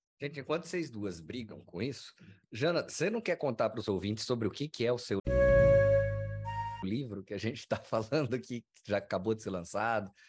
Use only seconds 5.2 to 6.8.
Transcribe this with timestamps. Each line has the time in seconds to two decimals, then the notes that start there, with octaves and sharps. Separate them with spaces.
5.27 B1 C#5
5.48 G#1
6.46 A#5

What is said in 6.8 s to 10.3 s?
livro, que a gente está falando aqui, que já acabou de ser lançado,